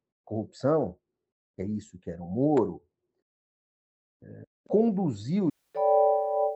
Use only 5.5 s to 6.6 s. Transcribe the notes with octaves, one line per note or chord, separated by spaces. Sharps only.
A4 C#5 D5 G5 B5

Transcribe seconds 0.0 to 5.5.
corrupção, é isso que era o Moro, é, conduziu